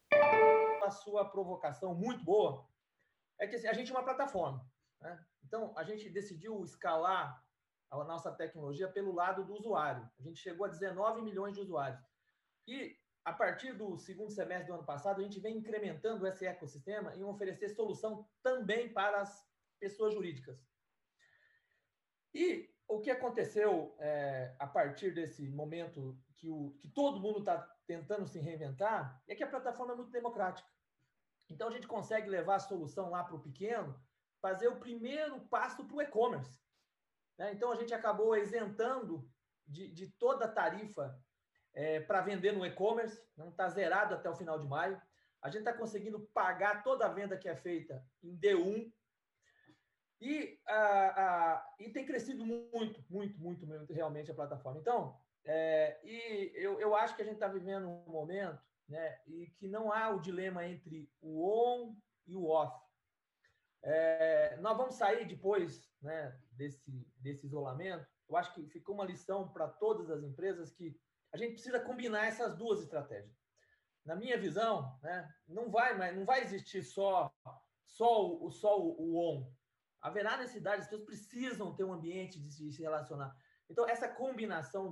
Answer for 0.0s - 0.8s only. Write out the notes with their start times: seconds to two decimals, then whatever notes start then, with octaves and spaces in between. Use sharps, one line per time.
0.12 D5
0.22 A5
0.32 A4